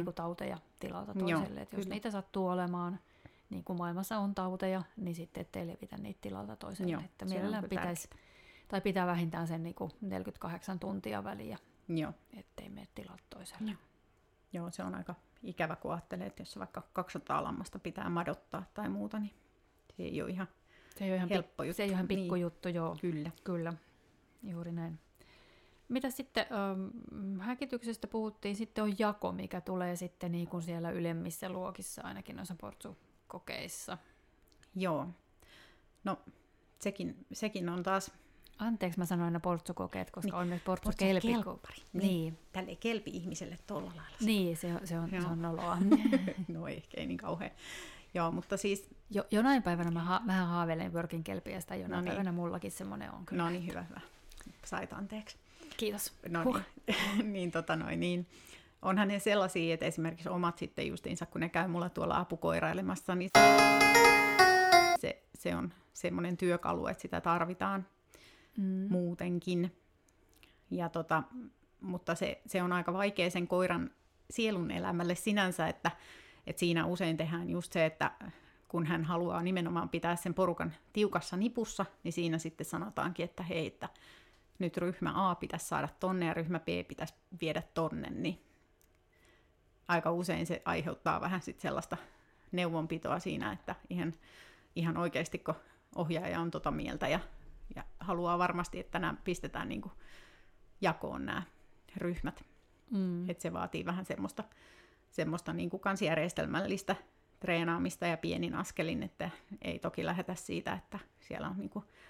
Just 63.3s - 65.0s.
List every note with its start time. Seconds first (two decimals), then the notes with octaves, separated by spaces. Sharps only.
63.35 C#3 G#3 G#4
63.58 G#4
63.81 G#4
63.95 A#4
64.05 G#4
64.39 F#4
64.72 F4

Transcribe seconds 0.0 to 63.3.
niinku tauteja tilalta toiselle. Joo, jos kyllä. niitä sattuu olemaan, niin kuin maailmassa on tauteja, niin sitten ettei levitä niitä tilalta toiselle. Joo, että mielellään pitäisi, tai pitää vähintään sen niinku 48 tuntia väliä, Joo. ettei mene tilalta toiselle. Joo. Joo, se on aika ikävä, kun ajattelee, että jos vaikka 200 lammasta pitää madottaa tai muuta, niin se ei ole ihan se ei ole ihan helppo juttu. Se ei ole ihan pikkujuttu, niin. joo. Kyllä. Kyllä. Juuri näin. Mitä sitten, ähm, häkityksestä puhuttiin, sitten on jako, mikä tulee sitten niin kuin siellä ylemmissä luokissa, ainakin noissa portsukokeissa. Joo. No, sekin, sekin on taas Anteeksi, mä sanoin aina portsukokeet, koska niin. on myös portsukelpi. Niin. niin. Tälle kelpi ihmiselle tuolla lailla. Niin, se on, se on, se on noloa. no ehkä ei niin kauhean. Joo, mutta siis... Jo, jonain päivänä mä ha- vähän haaveilen Workin kelpiästä, jonain no niin. päivänä mullakin semmoinen on kyllä. No niin, hyvä, hyvä. Sait anteeksi. Kiitos. No huh. niin, niin, tota noin, niin. Onhan ne sellaisia, että esimerkiksi omat sitten justiinsa, kun ne käy mulla tuolla apukoirailemassa, niin